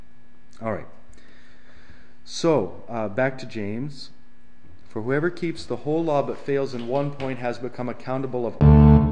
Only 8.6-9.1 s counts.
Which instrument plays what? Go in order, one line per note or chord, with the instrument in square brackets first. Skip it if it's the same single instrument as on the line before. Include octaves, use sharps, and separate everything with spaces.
[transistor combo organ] D2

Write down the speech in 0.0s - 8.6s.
All right. So, uh, back to James. For whoever keeps the whole law but fails in one point has become accountable of